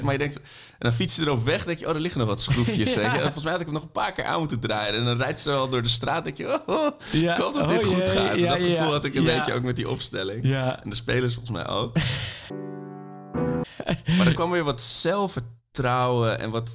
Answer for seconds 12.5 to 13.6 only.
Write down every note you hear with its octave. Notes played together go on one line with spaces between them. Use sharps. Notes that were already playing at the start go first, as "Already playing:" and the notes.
Already playing: D3 G3 D4 F#4 B4
F#1 E2 C3 E3 B3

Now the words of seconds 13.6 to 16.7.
maar er kwam weer wat zelfvertrouwen en wat...